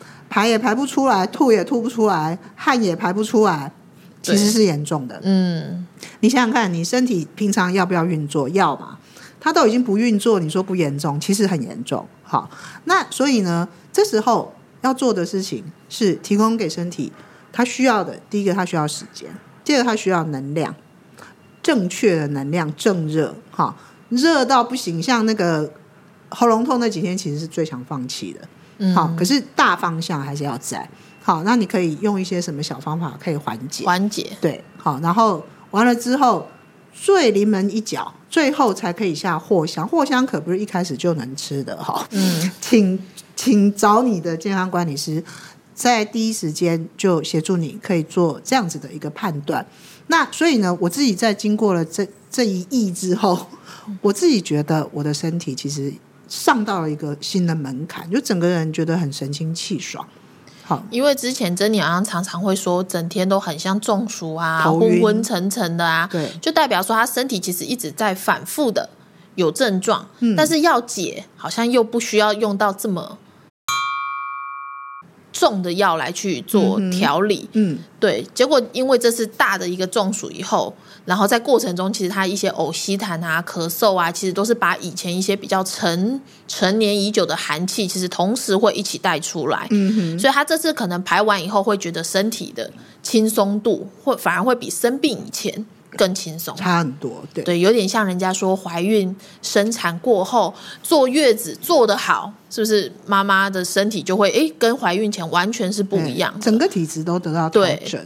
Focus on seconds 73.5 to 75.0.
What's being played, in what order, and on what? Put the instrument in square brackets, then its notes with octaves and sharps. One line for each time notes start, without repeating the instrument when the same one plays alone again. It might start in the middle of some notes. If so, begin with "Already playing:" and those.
[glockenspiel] C#6 D#6 F6 D7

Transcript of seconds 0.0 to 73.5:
排也排不出来，吐也吐不出来，汗也排不出来，其实是严重的。嗯，你想想看，你身体平常要不要运作？要嘛，它都已经不运作，你说不严重，其实很严重。好，那所以呢，这时候要做的事情是提供给身体它需要的。第一个，它需要时间；第二个，它需要能量，正确的能量，正热，哈，热到不行，像那个。喉咙痛那几天其实是最想放弃的，嗯，好，可是大方向还是要在。好，那你可以用一些什么小方法可以缓解？缓解，对，好，然后完了之后，最临门一脚、最后才可以下藿香。藿香可不是一开始就能吃的哈。嗯，请请找你的健康管理师，在第一时间就协助你，可以做这样子的一个判断。那所以呢，我自己在经过了这这一役之后，我自己觉得我的身体其实上到了一个新的门槛，就整个人觉得很神清气爽。好，因为之前珍妮好像常常会说，整天都很像中暑啊，昏昏沉沉的啊，对，就代表说他身体其实一直在反复的有症状，嗯，但是要解好像又不需要用到这么。